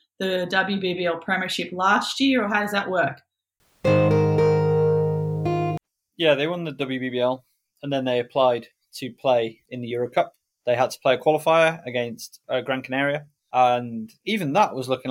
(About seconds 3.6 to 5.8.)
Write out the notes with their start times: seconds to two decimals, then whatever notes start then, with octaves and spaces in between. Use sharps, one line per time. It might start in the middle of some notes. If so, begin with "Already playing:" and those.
3.84 G#2 D#3 G#3 C5
4.11 A#4
4.38 A#4
5.45 F4